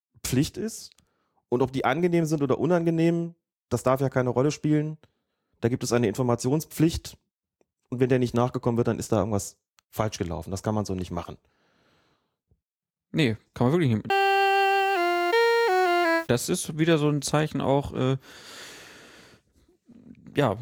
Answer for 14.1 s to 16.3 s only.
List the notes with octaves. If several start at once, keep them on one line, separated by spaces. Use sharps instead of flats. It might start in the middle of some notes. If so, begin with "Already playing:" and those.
Already playing: G4
F4
A#4
F#4
F4
E4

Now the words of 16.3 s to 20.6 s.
Das ist wieder so ein Zeichen auch, äh, ja,